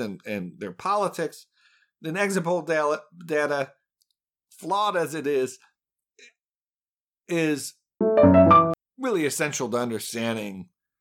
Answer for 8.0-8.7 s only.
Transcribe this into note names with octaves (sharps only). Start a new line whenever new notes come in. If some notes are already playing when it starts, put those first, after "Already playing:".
A3
D5
F#2
E5
E3 D6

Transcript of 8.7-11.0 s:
really essential to understanding